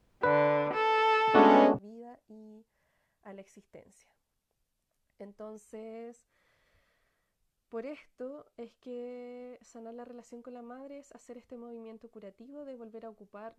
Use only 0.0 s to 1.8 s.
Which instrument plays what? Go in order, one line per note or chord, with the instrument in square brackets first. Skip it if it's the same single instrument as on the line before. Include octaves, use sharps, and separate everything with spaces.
[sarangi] D3 [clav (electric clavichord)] B4
[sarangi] A4
[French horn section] G#3 B3 C#4 [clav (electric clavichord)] A3 D4 F#4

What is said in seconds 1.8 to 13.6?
vida y a la existencia. Entonces, por esto es que sanar la relación con la madre es hacer este movimiento curativo de volver a ocupar